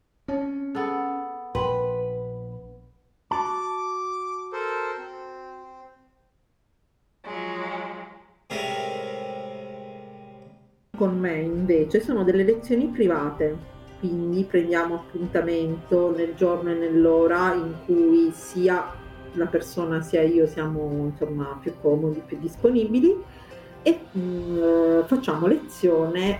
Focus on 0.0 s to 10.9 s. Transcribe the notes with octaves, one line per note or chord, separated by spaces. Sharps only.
C4 C#4 C#5
B3 G#4 A4
A#1 B4 G5 C6
F#4 A5 D6
A4 A#4 C5
C4
F3 F#3 G#3
A2 C3 G3 G#3 A#4 E5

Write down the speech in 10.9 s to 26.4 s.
con me invece sono delle lezioni private, quindi prendiamo appuntamento nel giorno e nell'ora in cui sia la persona sia io siamo insomma più comodi, più disponibili e mh, mm, facciamo lezione